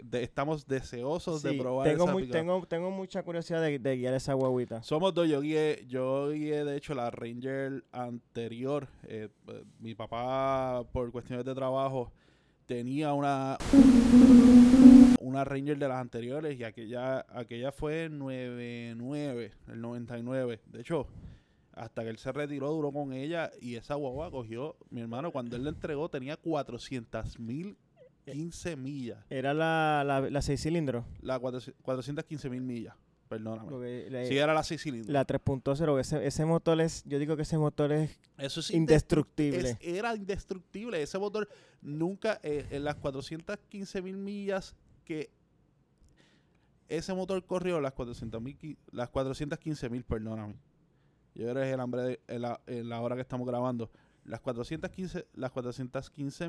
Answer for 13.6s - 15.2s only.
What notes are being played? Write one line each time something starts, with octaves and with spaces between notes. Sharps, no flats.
C#4
A#3 C4
A#3
B3
A#3 C4
B3
A#3
B3
C4
B3 C#4